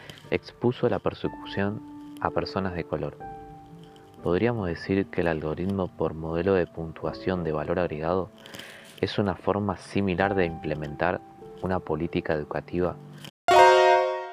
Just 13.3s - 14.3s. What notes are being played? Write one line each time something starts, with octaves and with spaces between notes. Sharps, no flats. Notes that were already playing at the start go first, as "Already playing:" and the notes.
F#4 C5 D#5 F5 A#5